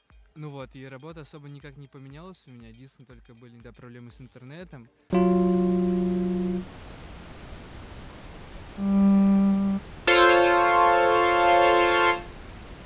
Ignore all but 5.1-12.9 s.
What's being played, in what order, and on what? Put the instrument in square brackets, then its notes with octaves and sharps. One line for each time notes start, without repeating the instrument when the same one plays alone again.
[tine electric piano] F#3 F4
[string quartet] G3
[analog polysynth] F4 A4 C5 C#5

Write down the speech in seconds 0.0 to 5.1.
Ну вот, и работа особо никак не поменялась у меня. Единственное, только были иногда проблемы с интернетом.